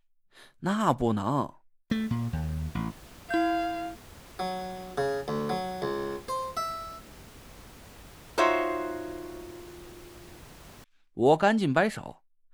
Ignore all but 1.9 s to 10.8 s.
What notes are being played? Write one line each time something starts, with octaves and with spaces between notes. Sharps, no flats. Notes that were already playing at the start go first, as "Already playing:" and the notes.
A3
A#2
D#2
A1
E4 F5 G6
F#3
C#3
D2
F#3
C#2
C5
E5
D#4 F4 F#4 C5 C#5 E5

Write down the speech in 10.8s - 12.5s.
我赶紧摆手，